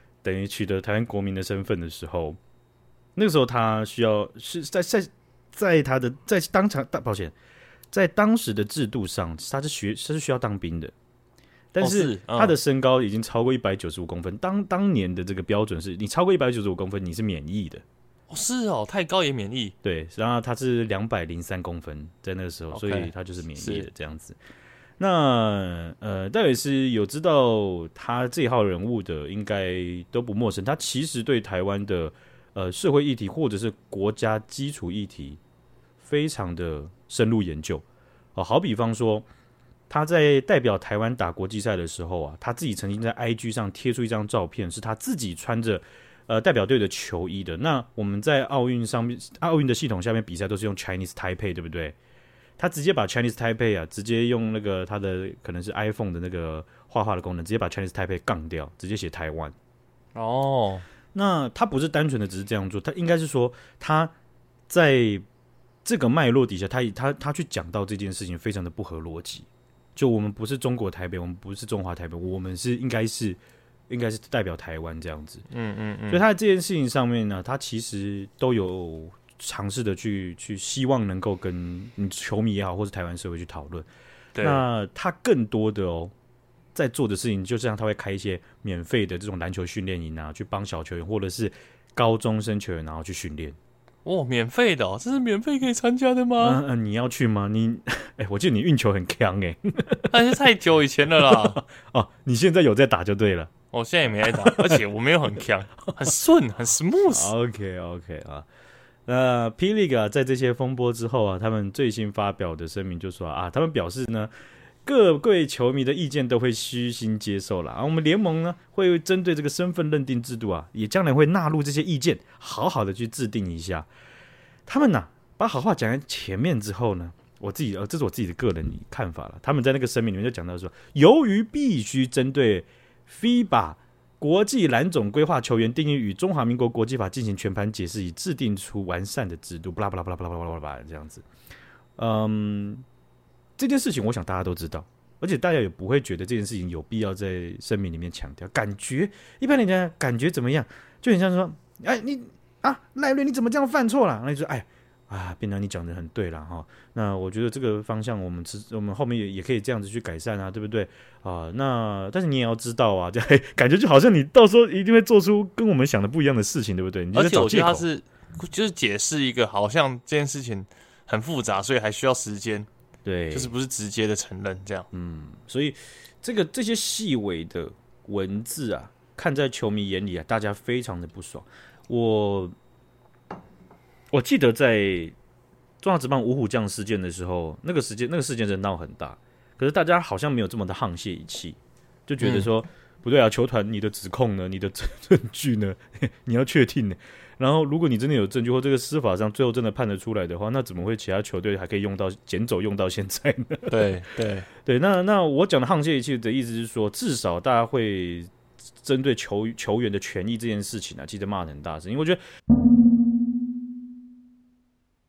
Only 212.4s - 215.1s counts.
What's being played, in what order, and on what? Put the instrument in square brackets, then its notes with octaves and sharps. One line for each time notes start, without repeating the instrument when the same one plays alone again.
[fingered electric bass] A#3 B3